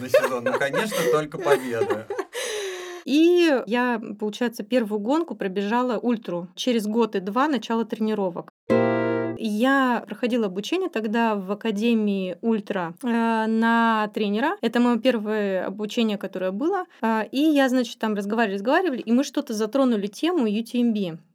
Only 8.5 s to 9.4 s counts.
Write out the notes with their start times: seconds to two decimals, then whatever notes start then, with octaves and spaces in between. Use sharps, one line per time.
8.70 A#2 A#3 E4 G4 A#4 C5